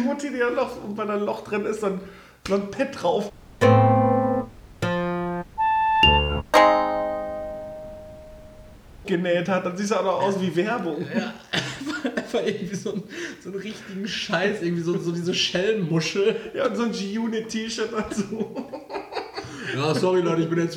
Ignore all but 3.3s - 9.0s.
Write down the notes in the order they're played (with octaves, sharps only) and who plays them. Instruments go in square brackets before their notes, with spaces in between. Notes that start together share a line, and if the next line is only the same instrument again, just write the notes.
[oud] A2 B3 C4
F3
[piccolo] A5
[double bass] D2 [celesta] F7
[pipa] G#3 C4 D#4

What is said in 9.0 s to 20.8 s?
genäht hat, dann siehst du auch noch aus wie Werbung. Ja, einfach irgendwie so, ein, so einen richtigen Scheiß, irgendwie so, so diese Schellenmuschel. Ja, und so ein G-Unit-T-Shirt dazu. Ja, sorry Leute, ich bin jetzt